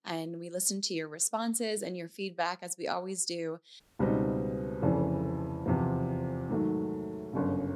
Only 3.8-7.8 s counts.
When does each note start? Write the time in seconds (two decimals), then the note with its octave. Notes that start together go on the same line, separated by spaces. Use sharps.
3.99 C#2 B2 G3 C4 D#4
4.82 F1 F2 C#3 E3
5.66 E2 C3 F3
6.49 G#2 D#3 F#3 A3
7.33 G1 F#2 C#3